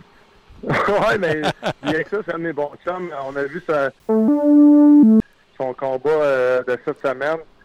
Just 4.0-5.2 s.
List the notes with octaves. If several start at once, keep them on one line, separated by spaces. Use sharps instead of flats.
A3
D4
A3